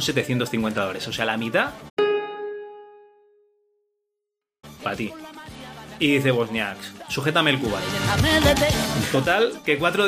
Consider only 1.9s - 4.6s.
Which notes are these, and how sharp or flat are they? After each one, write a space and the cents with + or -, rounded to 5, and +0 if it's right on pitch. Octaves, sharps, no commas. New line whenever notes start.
G#4 -5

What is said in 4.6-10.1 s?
para ti. Y dice Wozniak, sujétame el cubano. Total, que cuatro